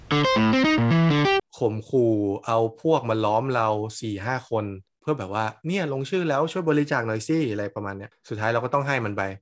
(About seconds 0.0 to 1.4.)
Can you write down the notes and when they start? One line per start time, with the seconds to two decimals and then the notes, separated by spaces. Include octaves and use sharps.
0.12 D3
0.25 C5
0.36 A2
0.53 C4
0.65 D#4
0.78 A#2
0.91 E3
1.10 D3
1.25 G4